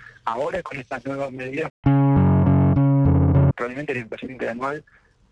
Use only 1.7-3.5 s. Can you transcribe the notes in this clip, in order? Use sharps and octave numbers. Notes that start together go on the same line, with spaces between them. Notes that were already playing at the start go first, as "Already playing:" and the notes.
C#3
F#2
C#3
C#3
F2
C#3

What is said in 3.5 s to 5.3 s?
probablemente la inflación interanual